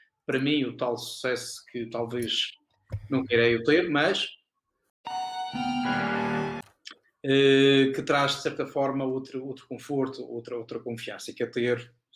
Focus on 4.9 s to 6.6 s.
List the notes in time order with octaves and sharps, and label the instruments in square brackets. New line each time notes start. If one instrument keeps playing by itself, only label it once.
[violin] F#5 [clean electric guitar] A#5
[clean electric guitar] D2 B3 F#5 [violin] G5 F6
[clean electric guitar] D#2 C#5 B5 [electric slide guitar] A#2 G3 [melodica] B4 F5 G#5
[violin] G#5 [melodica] A5